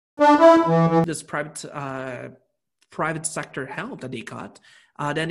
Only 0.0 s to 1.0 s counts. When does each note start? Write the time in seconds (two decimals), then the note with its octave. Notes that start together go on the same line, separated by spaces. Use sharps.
0.20 D4
0.39 E4
0.67 E3
0.89 E3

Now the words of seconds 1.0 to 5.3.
this private uh, private sector help that they got uh, than